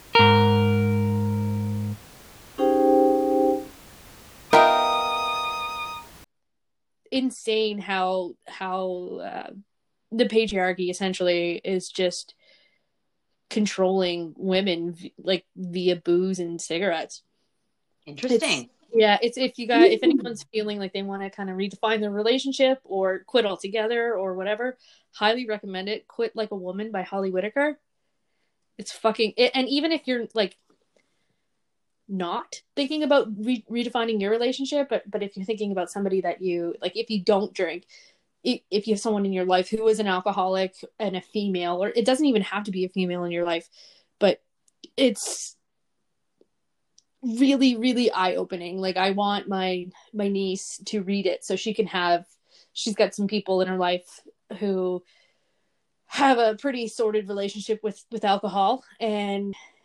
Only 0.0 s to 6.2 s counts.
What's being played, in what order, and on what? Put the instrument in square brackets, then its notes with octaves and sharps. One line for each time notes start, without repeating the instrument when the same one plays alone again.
[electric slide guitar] G#2 A#4
[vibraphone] C#4 D#4 G4 G#4 C5 G5
[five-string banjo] B3 D#4 F4 [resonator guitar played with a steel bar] A#4 E5 G5 [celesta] A#5 [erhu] D#6